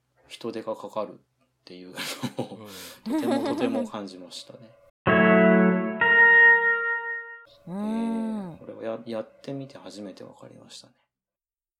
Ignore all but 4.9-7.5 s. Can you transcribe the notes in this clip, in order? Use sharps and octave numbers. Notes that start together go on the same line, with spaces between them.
F#3 A3 E4 C#5
A#4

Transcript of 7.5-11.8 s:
うえんーこれをややってみて初めて分かりましたね。